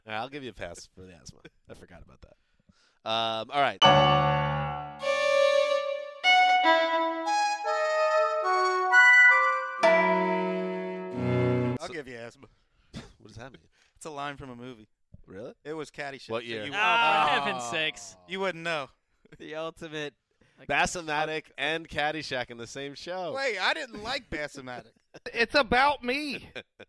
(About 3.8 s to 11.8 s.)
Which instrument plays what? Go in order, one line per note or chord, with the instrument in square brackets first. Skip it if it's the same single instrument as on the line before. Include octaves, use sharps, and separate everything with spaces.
[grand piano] D2 C#5 F#5 A5 D6 F#7
[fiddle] C#5 D5
[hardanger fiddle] F#5
E4
[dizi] G#5
[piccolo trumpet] A4 [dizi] D#5
[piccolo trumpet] F#4 [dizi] C#6
[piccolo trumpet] B5 [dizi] F#6
[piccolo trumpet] C5 [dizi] D6
[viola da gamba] F#3 [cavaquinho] E4 A#4 A5
[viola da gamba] F#2 B2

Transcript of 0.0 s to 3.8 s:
Yeah, I'll give you a pass for the asthma. I forgot about that. Um, all right.